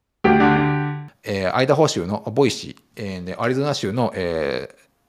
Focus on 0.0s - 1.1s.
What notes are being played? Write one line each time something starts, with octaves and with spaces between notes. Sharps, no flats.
D2 G4
D3
D3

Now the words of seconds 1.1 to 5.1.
えー、アイダホ州のボイシー、えー、アリゾナ州の、えー